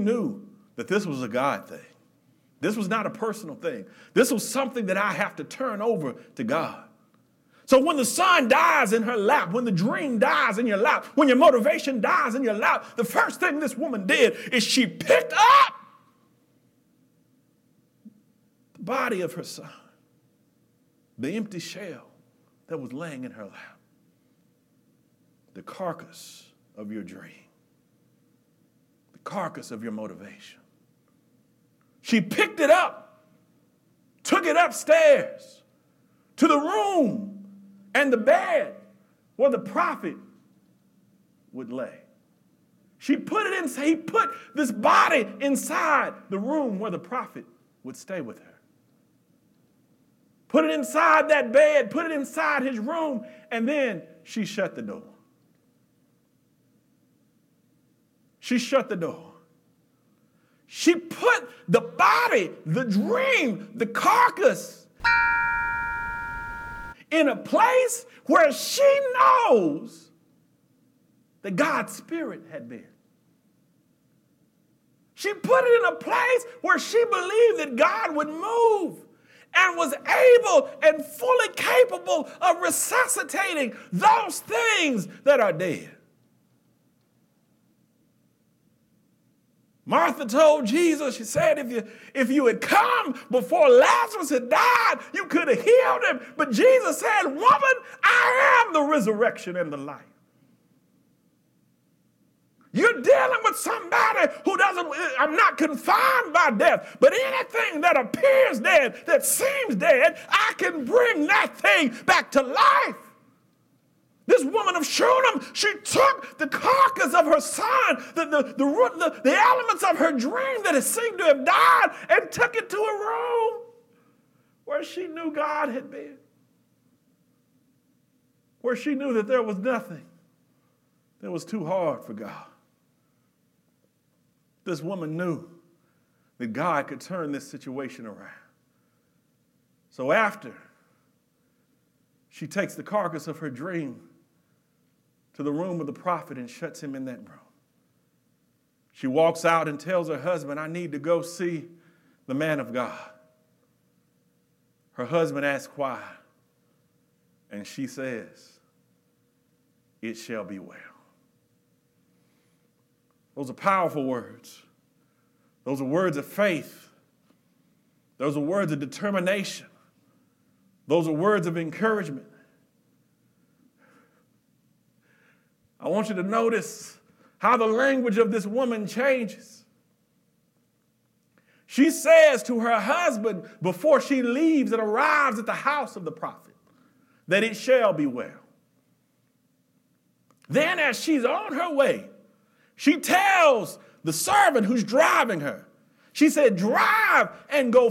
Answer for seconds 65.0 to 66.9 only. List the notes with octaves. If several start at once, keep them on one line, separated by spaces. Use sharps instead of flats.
A#5 F6 F#6 G#6 A#6 D7